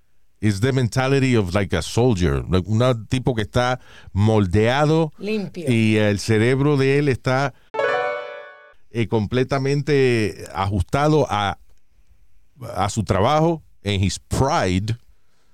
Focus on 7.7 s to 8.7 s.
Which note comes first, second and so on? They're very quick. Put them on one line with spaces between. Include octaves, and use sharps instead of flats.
A4 C#5 B4 D5 F#5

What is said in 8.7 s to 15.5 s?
eh, completamente ajustado a, a su trabajo en his pride